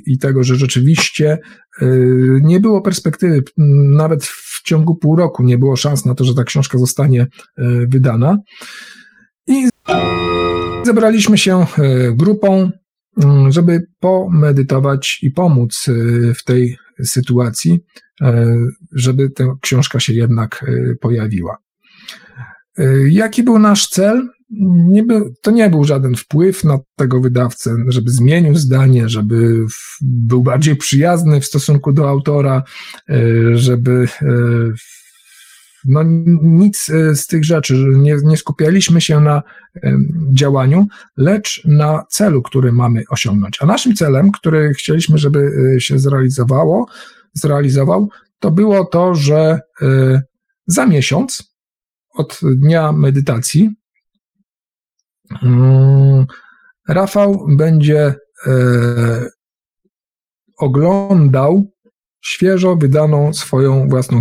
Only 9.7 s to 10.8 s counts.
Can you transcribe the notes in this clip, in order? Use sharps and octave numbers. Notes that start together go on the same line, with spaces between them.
A1 F2 D#4 F#4 F5 D#6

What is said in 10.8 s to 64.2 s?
zebraliśmy się y, grupą, żeby pomedytować i pomóc w tej sytuacji, żeby ta książka się jednak pojawiła. Jaki był nasz cel? nie to nie był żaden wpływ na tego wydawcę, żeby zmienił zdanie, żeby był bardziej przyjazny w stosunku do autora, e, żeby e, no nic e, z tych rzeczy, nie, nie skupialiśmy się na działaniu, lecz na celu, który mamy osiągnąć. A naszym celem, który chcieliśmy, żeby się zrealizowało, zrealizował, to było to, że za miesiąc od dnia medytacji mm, Rafał będzie oglądał świeżo wydaną swoją własną